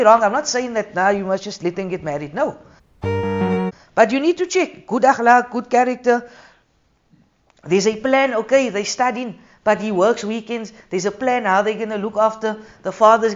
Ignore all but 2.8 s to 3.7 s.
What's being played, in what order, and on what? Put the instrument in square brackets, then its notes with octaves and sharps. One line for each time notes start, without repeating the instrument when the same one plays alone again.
[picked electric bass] G2 [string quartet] A#4
[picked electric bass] G2
F#3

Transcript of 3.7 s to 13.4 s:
But you need to check. Good akhlaq, good character. There's a plan, okay, they studying, but he works weekends. There's a plan how they're going to look after. The father's